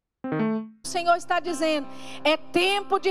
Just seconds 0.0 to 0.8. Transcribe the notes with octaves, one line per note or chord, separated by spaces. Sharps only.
C4
D#3
A3